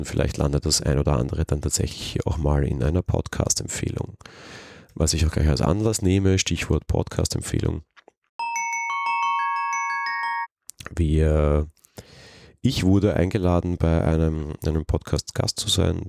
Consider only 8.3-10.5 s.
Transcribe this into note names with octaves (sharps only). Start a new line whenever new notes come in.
A#5
C#7
C#7
C#6
A#5
C#6
G#6
A#5
C#7
G#6
A#6
A#5